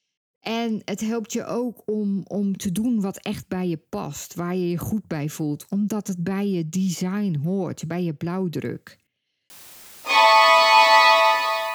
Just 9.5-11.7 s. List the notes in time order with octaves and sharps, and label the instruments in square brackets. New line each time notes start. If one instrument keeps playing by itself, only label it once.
[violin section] E5 A5 B5 C#6 D#6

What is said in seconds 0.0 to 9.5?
En het helpt je ook om, om te doen wat echt bij je past, waar je je goed bij voelt, omdat het bij je design hoort, bij je blauwdruk.